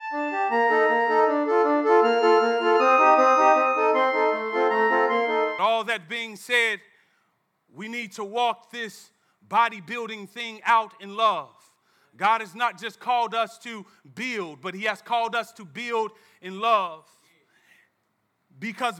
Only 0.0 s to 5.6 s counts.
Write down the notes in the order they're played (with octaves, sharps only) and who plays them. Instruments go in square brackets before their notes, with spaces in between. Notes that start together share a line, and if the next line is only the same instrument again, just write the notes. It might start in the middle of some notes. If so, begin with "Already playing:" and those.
Already playing: [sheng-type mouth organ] A5
D4
G4
A#3 A#5
D#4 A4
A#3
D#4 A4
D4
F4 A4
D4
F4 A4
A#3 F6
F4 A4
A#3
F4 A4
F6
C4 D#6
D#4 G4
C4 D#6
D#4 G4
C4
D#4 A4
C4 C6
D#4 A4
A3
C4 F4 A4
A3 A#5
C4 F4 A4
A#3 C6
D#4 A4